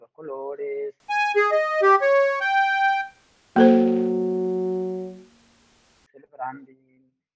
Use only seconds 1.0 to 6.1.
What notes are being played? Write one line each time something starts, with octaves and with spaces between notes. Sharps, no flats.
G#5
G#4
D#5
G4
C#5
G5
F#3 A#3 A4 C5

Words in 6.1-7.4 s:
el branding,